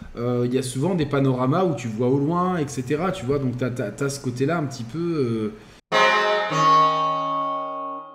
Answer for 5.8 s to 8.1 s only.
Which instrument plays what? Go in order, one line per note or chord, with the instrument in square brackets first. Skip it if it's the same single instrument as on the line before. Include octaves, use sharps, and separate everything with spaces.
[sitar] F#3 G#3 C4
D#3 C#4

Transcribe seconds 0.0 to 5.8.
euh, y a souvent des panoramas où tu vois au loin, etc. Tu vois, donc tu as, ce côté-là un petit peu